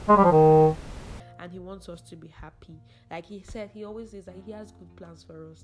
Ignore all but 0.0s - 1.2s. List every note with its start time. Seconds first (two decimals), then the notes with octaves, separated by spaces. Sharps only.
0.09 G#3
0.17 G3
0.24 F3
0.32 D#3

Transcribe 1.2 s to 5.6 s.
and He wants us to be happy. Like He said, He always says that He has good plans for us.